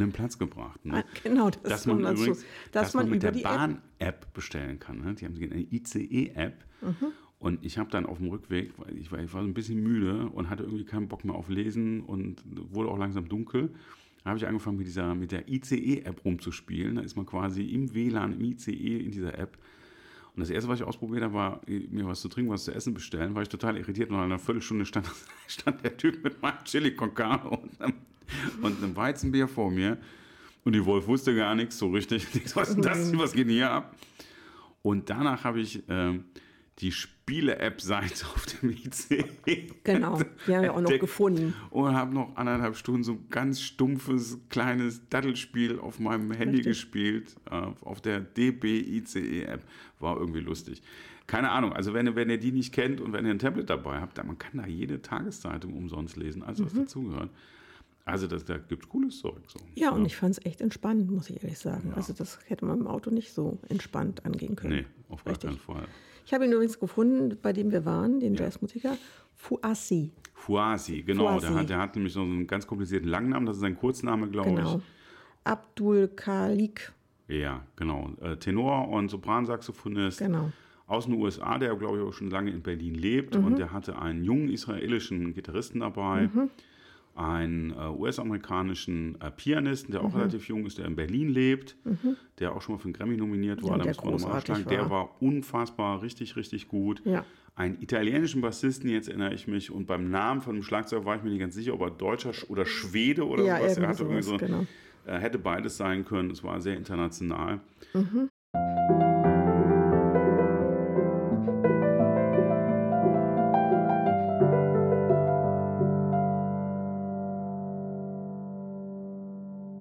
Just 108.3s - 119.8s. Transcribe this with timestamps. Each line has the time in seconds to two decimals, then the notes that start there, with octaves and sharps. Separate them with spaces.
108.54 F2 F5
108.77 F5
108.89 E3 G3
109.00 F5
109.24 F2 G4
109.47 A4
109.57 E3 G3
109.70 G4
109.92 F2 A4
110.15 B4
110.26 E3 G3
110.38 B4
110.61 F2 C5
110.95 E3 G3 C5
111.31 A2
111.47 B4
111.64 E3 G3 B4
111.82 D5
111.99 A2 E5
112.16 C5
112.33 E3 G3 D5
112.50 E5
112.68 A2 D5
112.92 F5
113.02 E3 G3
113.14 E5
113.37 A2 F5
113.54 G5
113.71 E3 G3 F5
113.85 F5
113.89 G5
114.05 G2 F5
114.28 E5
114.40 D3 G3
114.52 B4
114.74 G2 A4
114.92 B4
115.09 D3 G3 E5
115.27 F5
115.43 G2
115.79 D3 G3
116.13 F5